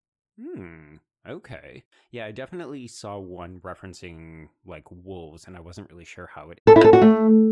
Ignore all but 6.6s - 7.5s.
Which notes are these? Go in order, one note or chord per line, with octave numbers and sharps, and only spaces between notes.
A4
E4
A4
F#4
A3